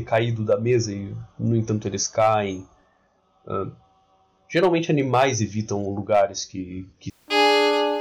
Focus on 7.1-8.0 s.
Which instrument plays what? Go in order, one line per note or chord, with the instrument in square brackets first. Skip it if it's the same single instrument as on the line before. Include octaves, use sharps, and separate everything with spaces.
[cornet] D4 [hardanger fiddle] G#4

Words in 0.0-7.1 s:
caído da mesa e, no entanto, eles caem. Geralmente, animais evitam lugares que, que